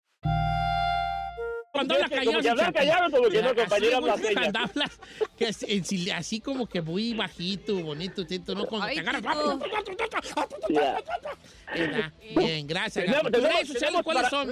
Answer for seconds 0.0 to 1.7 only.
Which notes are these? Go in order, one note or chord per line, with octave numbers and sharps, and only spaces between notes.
A#1 D#3 F5 G5
A#4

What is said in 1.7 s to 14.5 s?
cuando hablas callado. como que chatear. callado, como que no, Así compañero, me habla gusta señas. cuando hablas sil- así como que muy bajito, bonito, tito, ¿no? Cuando Ay, te agarras. ¿Verdad? Bien, gracias. Tenemos- Gato. ¿Tus tenemos- sociales cuáles para- son,